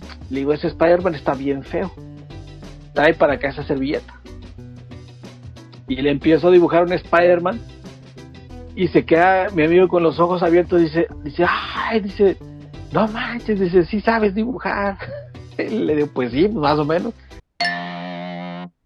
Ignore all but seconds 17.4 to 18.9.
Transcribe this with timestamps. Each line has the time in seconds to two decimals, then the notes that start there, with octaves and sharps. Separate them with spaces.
17.61 F2 F5 A6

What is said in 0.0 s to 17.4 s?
le digo, ese Spider-Man está bien feo. Trae para acá esa servilleta. Y le empiezo a dibujar un Spider-Man y se queda mi amigo con los ojos abiertos dice, dice, ay, dice, no manches, dice, sí sabes dibujar. le digo, pues sí, más o menos.